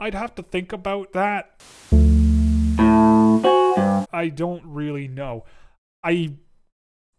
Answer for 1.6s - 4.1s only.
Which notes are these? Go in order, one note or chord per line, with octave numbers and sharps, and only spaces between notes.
D2 F3 A3
A2 A5
F#4 C5 G#5
G2